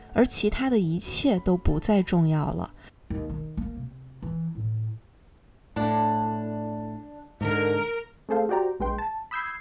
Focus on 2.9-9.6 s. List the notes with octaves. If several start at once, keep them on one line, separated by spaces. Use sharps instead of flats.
D#2
D#3
A#3
C3
E3
A2
A2 D4
G#2 D3 A#4
A3 C4 G#4 A4 C5 F5
F#4 G4 C5 D5 G5 A#5
A#1 G#3 B4 G5 C6
A5
B5 D#6 E6 G6 G#6 C7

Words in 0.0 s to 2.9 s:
而其他的一切都不再重要了。